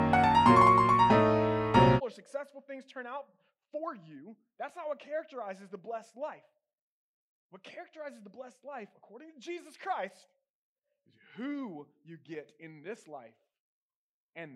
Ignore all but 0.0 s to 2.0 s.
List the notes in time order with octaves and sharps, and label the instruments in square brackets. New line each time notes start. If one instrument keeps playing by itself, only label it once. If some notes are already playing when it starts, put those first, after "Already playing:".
Already playing: [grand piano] F#2 D#3 A#3
F#5
A5
A#5
A#2 F#3 A#3 C6
C#6
C6
C#6
C6
C#6
A#5
A2 A3 D#4
C2 A#2 F#3 C4 A#5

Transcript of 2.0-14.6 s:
or successful things turn out for you. That's not what characterizes the blessed life. What characterizes the blessed life, according to Jesus Christ, is who you get in this life and